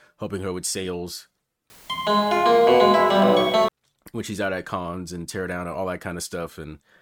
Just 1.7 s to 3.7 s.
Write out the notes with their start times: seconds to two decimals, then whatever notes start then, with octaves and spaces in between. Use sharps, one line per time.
1.90 C6
2.07 G#3
2.31 F4
2.46 A#3
2.67 B2
2.80 G#3
2.94 E4
3.10 G3
3.22 B1
3.37 C#6
3.54 A3